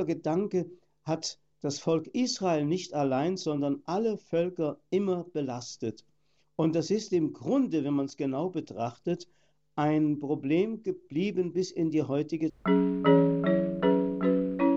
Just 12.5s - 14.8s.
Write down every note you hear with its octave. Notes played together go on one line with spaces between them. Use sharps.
F#3 C#4 G#4
E3 C#4 G#4 C#5
F#3 E4 C#5
F#3 C#4 G#4 B4
F#3 C#4 F#4 B4
C#4 E4 C#5